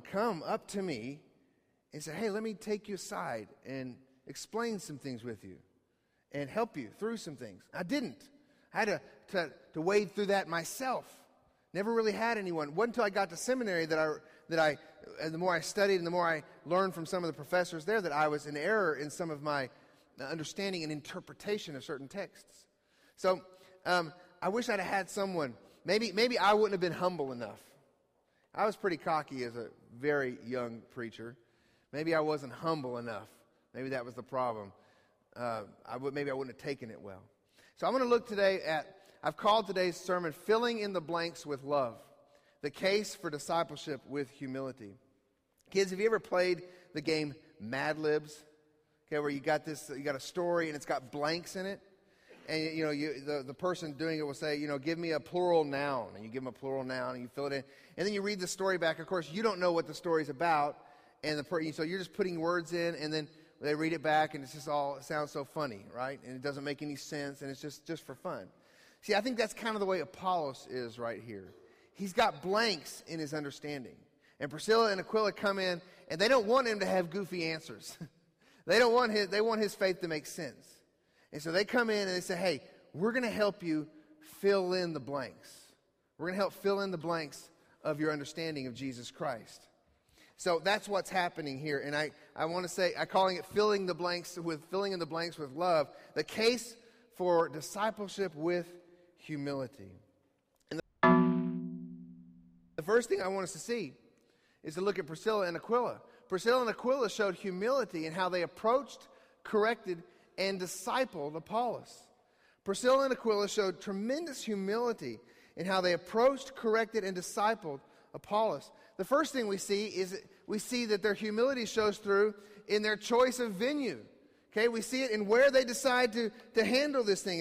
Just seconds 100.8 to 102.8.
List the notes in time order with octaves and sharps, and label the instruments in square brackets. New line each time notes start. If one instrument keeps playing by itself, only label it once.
[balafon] F3 F#3 B3 F#4 E5 B5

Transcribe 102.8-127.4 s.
the first thing I want us to see is to look at Priscilla and Aquila. Priscilla and Aquila showed humility in how they approached, corrected, and discipled Apollos. Priscilla and Aquila showed tremendous humility in how they approached, corrected, and discipled Apollos. The first thing we see is we see that their humility shows through in their choice of venue. Okay, we see it in where they decide to, to handle this thing.